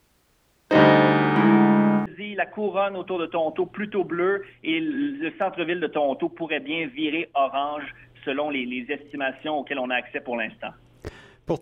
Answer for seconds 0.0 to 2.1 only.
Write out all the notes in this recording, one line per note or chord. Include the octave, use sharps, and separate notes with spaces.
D2 G3 D#4 C5 D#5
G#3 E4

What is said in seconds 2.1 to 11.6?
dis, la couronne autour de Toronto plutôt bleue et le centre-ville de Toronto pourrait bien virer orange selon les estimations auxquelles on a accès pour l'instant. Pour